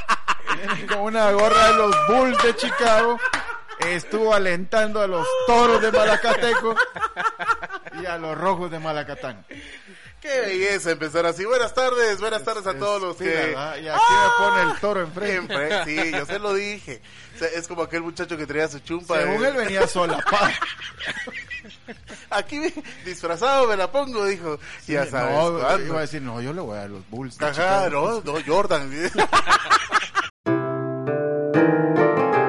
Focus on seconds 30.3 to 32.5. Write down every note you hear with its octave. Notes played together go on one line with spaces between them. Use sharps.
C3 E4
D3
D#3 E3 C4 A#4
F4 A4 A#4 D5
C4 C#4
C3 C4 G#4